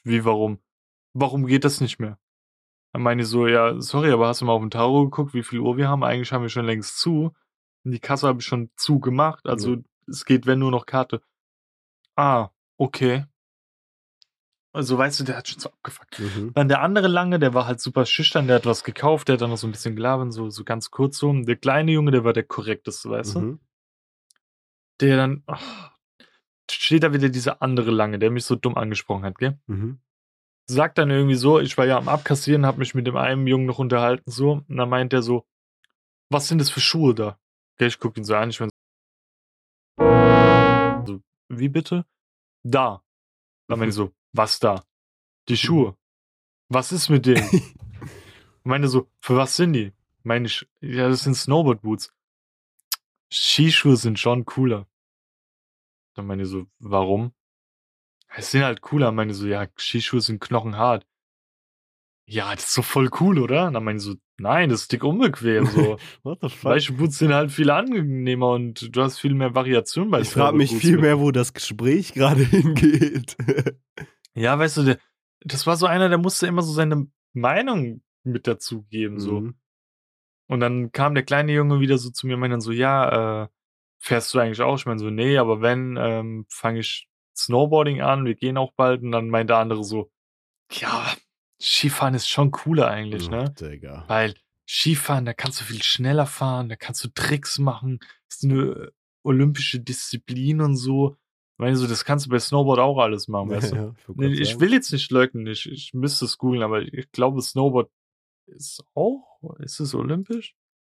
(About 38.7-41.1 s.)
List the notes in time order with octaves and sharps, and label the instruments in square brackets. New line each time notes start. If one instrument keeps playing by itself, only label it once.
[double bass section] B1 A#2 B3 [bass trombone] E3 [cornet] C#4 [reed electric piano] A#4